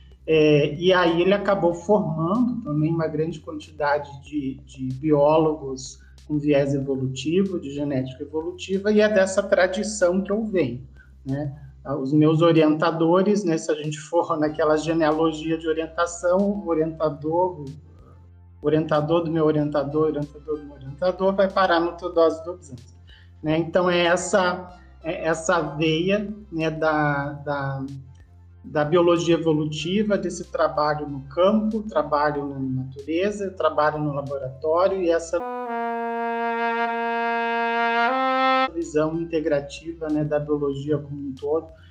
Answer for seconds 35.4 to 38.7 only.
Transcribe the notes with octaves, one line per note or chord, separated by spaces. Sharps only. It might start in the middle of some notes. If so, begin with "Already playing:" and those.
Already playing: B3
A#3
A#3
C4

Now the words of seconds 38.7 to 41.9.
visão integrativa né, da biologia como um todo,